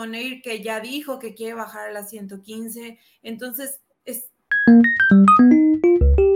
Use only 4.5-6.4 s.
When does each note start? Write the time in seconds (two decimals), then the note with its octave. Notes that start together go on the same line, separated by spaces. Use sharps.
4.52 G#6
4.68 A#3
4.84 A#6
5.00 G6
5.11 G3
5.28 D#6
5.39 B3
5.51 D#4
5.84 F4
6.01 C#2
6.18 G4